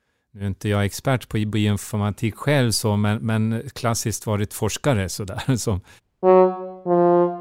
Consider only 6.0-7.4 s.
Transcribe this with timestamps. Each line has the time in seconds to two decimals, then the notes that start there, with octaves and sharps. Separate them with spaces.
6.24 F#3
6.87 F3